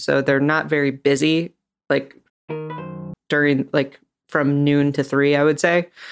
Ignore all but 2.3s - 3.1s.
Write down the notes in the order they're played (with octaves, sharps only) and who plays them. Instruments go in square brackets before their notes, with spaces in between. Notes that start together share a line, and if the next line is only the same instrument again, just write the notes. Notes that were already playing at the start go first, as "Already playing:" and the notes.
[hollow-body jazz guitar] D#3 A#4
B4
F#2 C5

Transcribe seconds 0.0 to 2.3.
So they're not very busy, like